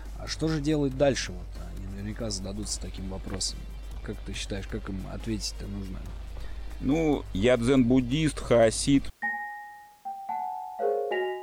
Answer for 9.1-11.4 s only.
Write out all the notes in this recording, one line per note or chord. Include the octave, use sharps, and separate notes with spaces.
G#5 A#6
G5
F#5 G#5 A5
G#4 A#4 C5 C#5 F5
F#4 D#5 G#5 A#6 B6 F7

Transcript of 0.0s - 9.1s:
А что же делать дальше? Вот они наверняка зададутся таким вопросом. Как ты считаешь, как им ответить-то нужно? Ну, я дзен-буддист, хаосит.